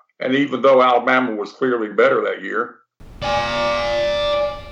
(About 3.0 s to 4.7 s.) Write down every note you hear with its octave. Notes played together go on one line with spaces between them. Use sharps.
D5 G#5